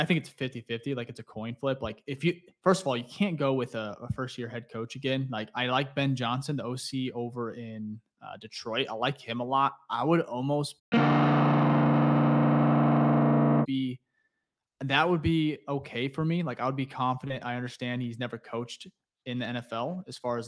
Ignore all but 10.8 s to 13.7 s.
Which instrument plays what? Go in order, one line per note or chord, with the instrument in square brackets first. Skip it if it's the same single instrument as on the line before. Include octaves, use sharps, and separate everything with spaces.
[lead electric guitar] D3 A#3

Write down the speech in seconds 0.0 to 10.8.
think it's 50 50. Like it's a coin flip. Like if you, first of all, you can't go with a, a first year head coach again. Like I like Ben Johnson, the OC over in uh, Detroit. I like him a lot. I would almost